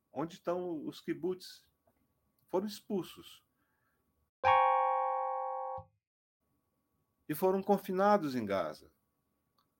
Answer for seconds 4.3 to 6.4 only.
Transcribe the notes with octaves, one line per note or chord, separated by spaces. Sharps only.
C5 G5 G#5 A#5 C#6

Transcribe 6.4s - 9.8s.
E foram confinados em Gaza.